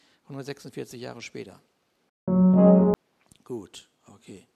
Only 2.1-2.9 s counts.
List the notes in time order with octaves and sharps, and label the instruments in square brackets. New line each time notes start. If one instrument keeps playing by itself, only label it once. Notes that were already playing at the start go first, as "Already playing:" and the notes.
[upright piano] F#3
[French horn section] D#3 G#3 C#4 G#4 D#5 [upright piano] F#3
[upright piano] G#3